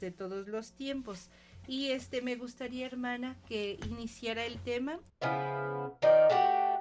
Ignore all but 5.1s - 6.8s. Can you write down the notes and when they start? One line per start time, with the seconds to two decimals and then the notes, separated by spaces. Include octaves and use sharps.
5.21 C#3 F3 B3 E4
6.02 D#3 F3 D#4 D5
6.30 A3 F#4 G4 F#5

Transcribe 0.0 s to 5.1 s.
de todos los tiempos. Y este me gustaría, hermana, que iniciara el tema.